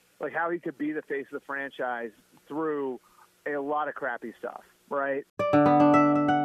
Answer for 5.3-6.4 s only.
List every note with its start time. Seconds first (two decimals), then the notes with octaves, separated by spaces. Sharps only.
5.39 D5
5.53 D3
5.66 B3
5.80 D4
5.94 E5
6.15 E5
6.28 F#5